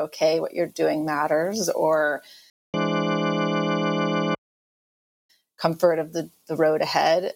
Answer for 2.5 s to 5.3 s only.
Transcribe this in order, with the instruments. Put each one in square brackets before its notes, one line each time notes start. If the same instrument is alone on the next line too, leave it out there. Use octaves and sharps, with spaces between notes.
[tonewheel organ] E3 G#3 D4 C5 D6 F#6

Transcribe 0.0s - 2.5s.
okay, what you're doing matters, or